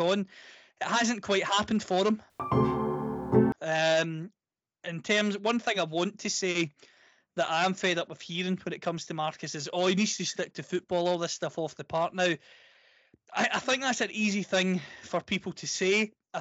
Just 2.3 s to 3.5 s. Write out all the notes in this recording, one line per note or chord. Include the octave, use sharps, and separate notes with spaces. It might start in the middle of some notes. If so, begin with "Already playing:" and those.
D6
D2 C3 F#3 A3 C6
C3 F#3 A3